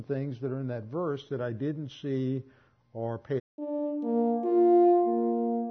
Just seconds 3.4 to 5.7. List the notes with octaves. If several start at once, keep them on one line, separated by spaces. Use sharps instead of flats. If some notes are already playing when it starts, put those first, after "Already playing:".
D4
A#3
F4
A#3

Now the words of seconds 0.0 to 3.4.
things that are in that verse that I didn't see or pay